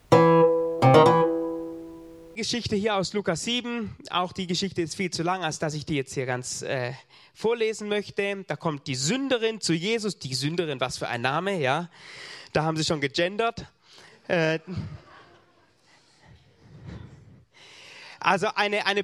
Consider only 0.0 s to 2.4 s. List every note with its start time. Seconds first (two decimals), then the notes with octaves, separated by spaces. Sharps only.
0.12 E3
0.82 C3
0.94 D#3
1.06 E3